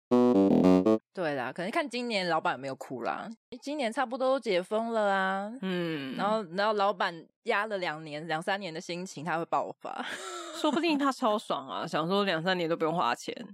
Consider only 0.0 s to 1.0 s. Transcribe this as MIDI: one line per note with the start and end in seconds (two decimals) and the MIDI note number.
0.11 0.33 47
0.34 0.44 43
0.50 0.62 28
0.63 0.78 42
0.85 0.94 45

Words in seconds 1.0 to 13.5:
对啦，可能看今年老板有没有哭啦。今年差不多都解封了啊，嗯，然后然后老板压了两年、两三年的心情，他会爆发。说不定他超爽啊，想说两三年都不用花钱，